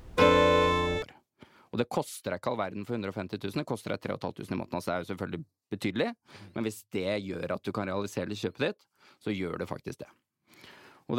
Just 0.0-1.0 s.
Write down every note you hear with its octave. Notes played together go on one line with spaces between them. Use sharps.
F2 D4 A4 B4 C6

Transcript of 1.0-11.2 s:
for. Og det koster deg ikke all verden for 150 000, det koster deg 3500 i måneden. Altså det er jo selvfølgelig betydelig, men hvis det gjør at du kan realisere kjøpet ditt, så gjør det faktisk det. Og